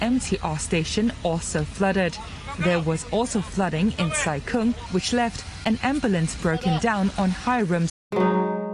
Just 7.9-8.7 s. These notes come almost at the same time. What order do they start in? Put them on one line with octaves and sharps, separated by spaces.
G#3 F#3 D#4